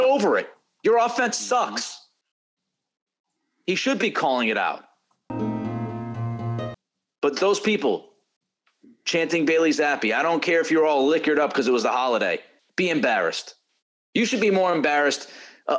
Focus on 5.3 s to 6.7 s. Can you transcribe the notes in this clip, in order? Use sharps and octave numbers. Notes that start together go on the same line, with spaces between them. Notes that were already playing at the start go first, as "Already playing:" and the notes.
Already playing: A#2 C4 D#4
A3
A#2
A#2
A#2
A#2
D#5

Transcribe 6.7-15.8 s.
But those people chanting Bailey Zappe. I don't care if you're all liquored up because it was a holiday. Be embarrassed. You should be more embarrassed uh,